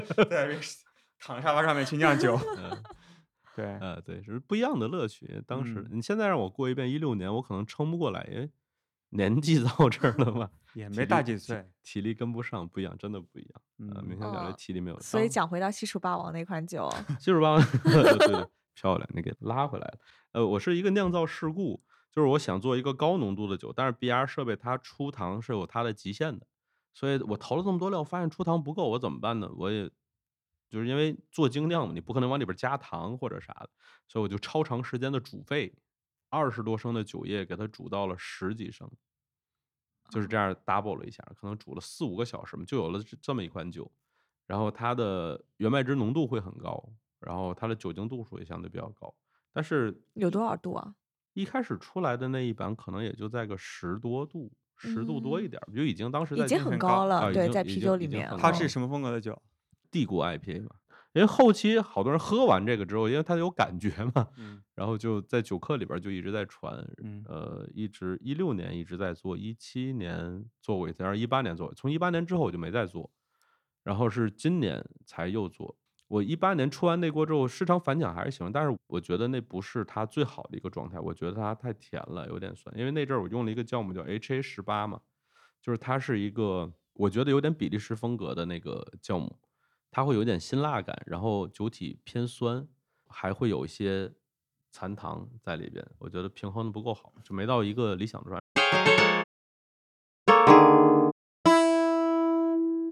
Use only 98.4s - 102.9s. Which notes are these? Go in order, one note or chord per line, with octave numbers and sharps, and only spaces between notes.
G#4 C5 C#5 F5 G5
F#3 D#5 F5
A4 C5 C#5
F3 G#3 A#3 A4 F#5 A5
A#3 A4 C#5
D3 D#3 G#4
E4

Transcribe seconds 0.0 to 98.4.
在这个躺沙发上面去酿酒。嗯对，呃，对，是不一样的乐趣。当时、嗯你现在让我过一遍一六年，我可能撑不过来，因为年纪到这儿了嘛， 也没大几岁。体力跟不上，不一样，真的不一样。呃，嗯明天讲这哦体力没有。所以讲回到西楚霸王那款酒， 七十八， 对对，漂亮，你给拉回来了。呃，我是一个酿造事故，就是我想做一个高浓度的酒，但是 BR 设备它出糖是有它的极限的，所以我投了这么多料，发现出糖不够，我怎么办呢？我也就是因为做精酿嘛，你不可能往里边加糖或者啥的，所以我就超长时间的煮沸，二十多升的酒液给它煮到了十几升，就是这样 double 了一下，可能煮了四五个小时嘛，就有了这这么一款酒。然后它的原麦汁浓度会很高，然后它的酒精度数也相对比较高。但是有多少度啊？一开始出来的那一版可能也就在个十多度，十度多一点儿，就已经当时已经很高了，对，在啤酒里面，它是什么风格的酒？帝国 IPA 嘛。因为后期好多人喝完这个之后，因为它有感觉嘛，嗯然后就在酒客里边就一直在传，嗯呃，一直一六年一直在做，一七年做过一次，然后一八年做，从一八年之后我就没再做，然后是今年才又做。我一八年出完那锅之后，市场反响还是行，但是我觉得那不是它最好的一个状态，我觉得它太甜了，有点酸。因为那阵儿我用了一个酵母叫 HA 十八嘛，就是它是一个我觉得有点比利时风格的那个酵母，它会有点辛辣感，然后酒体偏酸，还会有一些残糖在里边，我觉得平衡的不够好，就没到一个理想的状态。